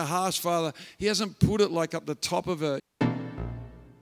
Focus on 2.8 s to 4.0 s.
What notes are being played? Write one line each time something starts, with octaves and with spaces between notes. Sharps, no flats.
B2 E3 A#3 C4 D4 A4
A#1